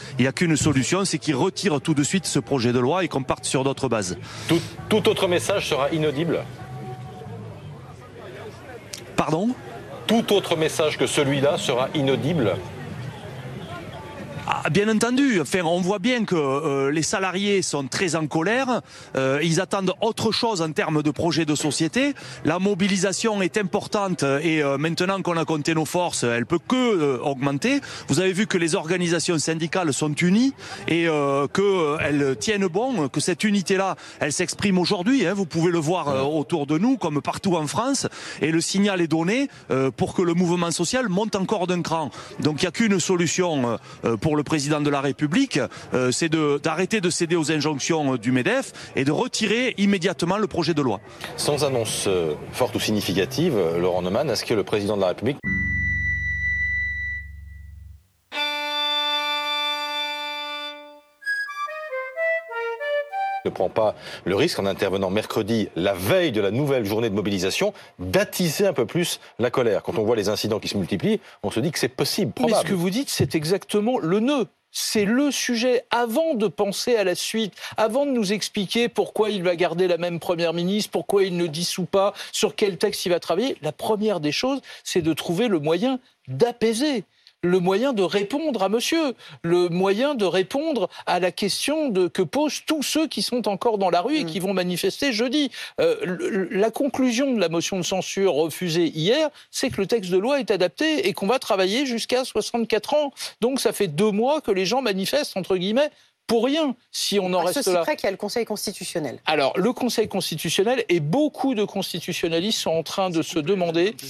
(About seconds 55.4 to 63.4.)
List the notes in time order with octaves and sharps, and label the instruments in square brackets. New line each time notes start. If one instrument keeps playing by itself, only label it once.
[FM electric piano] C#2 F#2 [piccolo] B6
[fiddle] D4 D6
[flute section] G#6
D6
D#5
C5
E5
A#4
D5
G5